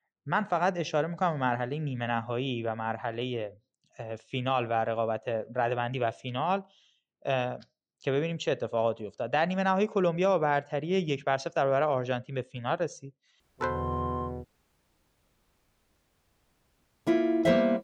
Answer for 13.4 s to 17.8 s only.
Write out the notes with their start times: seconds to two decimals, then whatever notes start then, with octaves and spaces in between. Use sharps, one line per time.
13.61 E2 B2 D3 A4 B4 C5 C6
17.07 A#3 E4 F4
17.45 G3 A#3 B3 G#4 C5 E5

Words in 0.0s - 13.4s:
من فقط اشاره می‌کنم به مرحله نیمه نهایی و مرحله فینال و رقابت ردبندی و فینال که ببینیم چه اتفاقاتی افتاد. در نیمه نهایی کلمبیا با برتری یک بر صفر در برابر آرژانتین به فینال رسید.